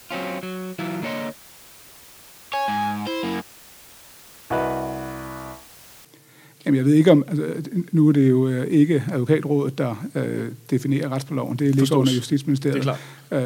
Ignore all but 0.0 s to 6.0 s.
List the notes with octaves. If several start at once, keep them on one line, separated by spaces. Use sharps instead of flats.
F#3 C4 C#4 F4
F#3
E3 F#3 E4 F4
D3 A#3 F4 C#5 D#5 C6
C#5 G#5
G#2
E4 C5
F#2 A#3
C2 F#4 B4 D#5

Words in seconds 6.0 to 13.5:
Jamen, jeg ved ikke om... Altså, nu er det jo øh, ikke advokatrådet, der øh, definerer retsplejeloven. Det ligger Forstås. under Justitsministeriet. Det er klart.